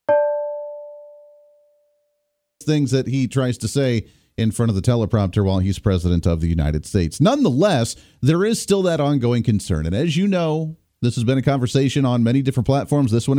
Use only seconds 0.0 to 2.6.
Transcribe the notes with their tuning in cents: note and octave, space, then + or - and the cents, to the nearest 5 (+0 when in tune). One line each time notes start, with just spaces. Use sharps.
D5 +0 A5 +0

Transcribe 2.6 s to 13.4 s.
things that he tries to say in front of the teleprompter while he's president of the United States. Nonetheless, there is still that ongoing concern. And as you know, this has been a conversation on many different platforms, this one